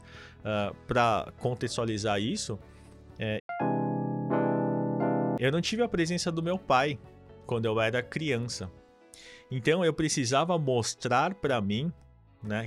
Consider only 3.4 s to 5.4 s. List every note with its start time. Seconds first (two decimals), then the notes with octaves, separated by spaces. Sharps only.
3.49 F5
3.60 C3 E3 G#3 D4 G#5
4.31 C3 E3 G#3 D4
5.00 C3 E3 G#3 D4 F5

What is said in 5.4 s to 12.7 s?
eu não tive a presença do meu pai quando eu era criança. Então eu precisava mostrar para mim né,